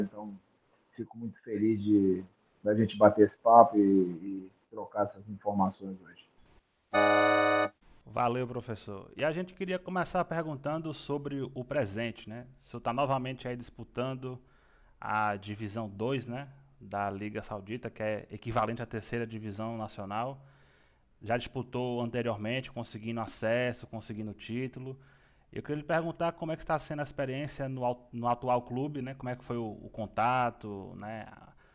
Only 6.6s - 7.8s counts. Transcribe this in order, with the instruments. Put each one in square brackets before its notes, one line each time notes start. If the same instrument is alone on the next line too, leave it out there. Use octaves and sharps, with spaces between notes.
[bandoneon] G#2 G#3 D5 F#5 D#6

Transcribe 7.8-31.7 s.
Valeu, professor. E a gente queria começar perguntando sobre o presente, né? O senhor está novamente aí disputando a divisão 2, né? Da Liga Saudita, que é equivalente à terceira divisão nacional. Já disputou anteriormente, conseguindo acesso, conseguindo título. Eu queria lhe perguntar como é que está sendo a experiência no, no atual clube, né? Como é que foi o, o contato, né?